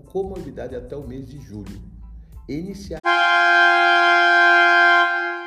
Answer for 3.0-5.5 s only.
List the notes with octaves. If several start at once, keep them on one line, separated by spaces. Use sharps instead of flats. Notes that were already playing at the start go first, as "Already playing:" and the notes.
F4 G5 G#5 C6